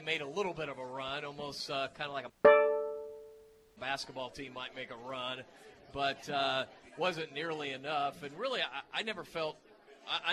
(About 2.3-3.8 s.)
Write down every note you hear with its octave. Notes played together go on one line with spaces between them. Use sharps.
A4 D5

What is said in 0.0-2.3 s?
made a little bit of a run, almost uh, kind of like a